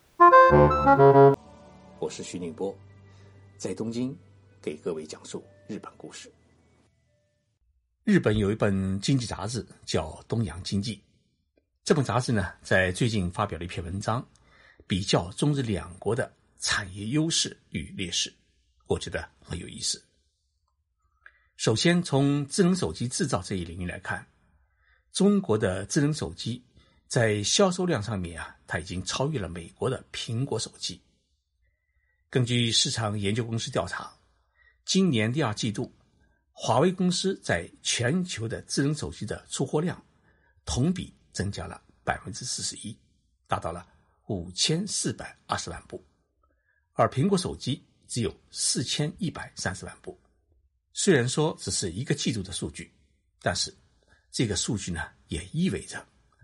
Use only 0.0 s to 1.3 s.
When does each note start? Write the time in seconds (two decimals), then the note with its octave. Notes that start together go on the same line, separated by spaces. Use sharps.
0.20 F4
0.32 C5
0.51 D2
0.70 E6
0.86 C#4
0.98 C#3
1.13 C#3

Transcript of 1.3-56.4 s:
我是徐宁波，在东京给各位讲述日本故事。日本有一本经济杂志叫《东洋经济》，这本杂志呢，在最近发表了一篇文章，比较中日两国的产业优势与劣势，我觉得很有意思。首先，从智能手机制造这一领域来看，中国的智能手机。在销售量上面啊，它已经超越了美国的苹果手机。根据市场研究公司调查，今年第二季度，华为公司在全球的智能手机的出货量同比增加了百分之四十一，达到了五千四百二十万部，而苹果手机只有四千一百三十万部。虽然说只是一个季度的数据，但是这个数据呢，也意味着。